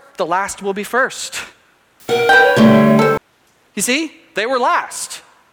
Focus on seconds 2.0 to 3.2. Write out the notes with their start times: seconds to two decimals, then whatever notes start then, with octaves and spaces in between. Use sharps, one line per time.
2.09 A#4 F#5
2.29 B4 G5
2.43 C#5
2.56 D3 G3 A3
2.99 A4 C5